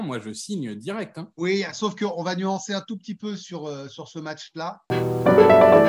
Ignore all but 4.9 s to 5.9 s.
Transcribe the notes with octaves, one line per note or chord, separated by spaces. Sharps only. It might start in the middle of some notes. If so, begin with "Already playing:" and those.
Already playing: E2 B2 G3
G2 F#3 B3 D5
A4
E5
D5
E3 A3 D5